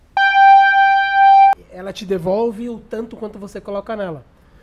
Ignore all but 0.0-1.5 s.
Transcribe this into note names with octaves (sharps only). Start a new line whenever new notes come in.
G5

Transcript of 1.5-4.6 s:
ela te devolve o tanto quanto você coloca nela.